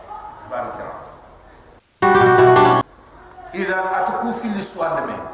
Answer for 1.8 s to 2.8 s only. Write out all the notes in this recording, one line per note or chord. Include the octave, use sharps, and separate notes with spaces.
G3 F#4
G4
B2
F#4
B2 E4
F#4
G3 D4
C#4